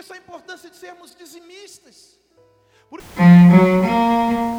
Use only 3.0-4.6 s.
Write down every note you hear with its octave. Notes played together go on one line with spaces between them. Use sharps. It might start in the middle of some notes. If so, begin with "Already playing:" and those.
F3
F#3
A#3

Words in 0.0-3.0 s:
isso a importância de sermos dizimistas. Por